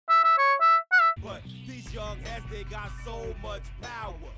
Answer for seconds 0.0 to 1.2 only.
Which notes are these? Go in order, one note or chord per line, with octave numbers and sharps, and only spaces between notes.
E5
E5
C#5
E5
F#5
E5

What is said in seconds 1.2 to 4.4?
But these young heads, they got so much power.